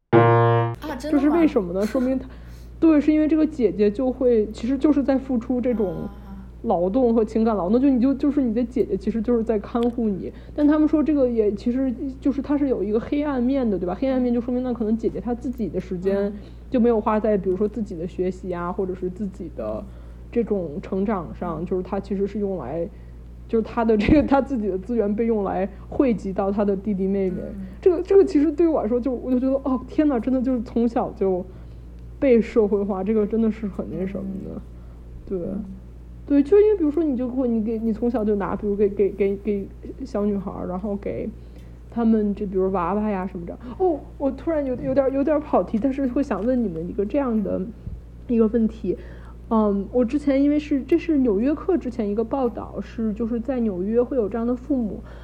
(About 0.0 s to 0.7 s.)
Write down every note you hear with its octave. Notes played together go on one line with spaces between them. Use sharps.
A#2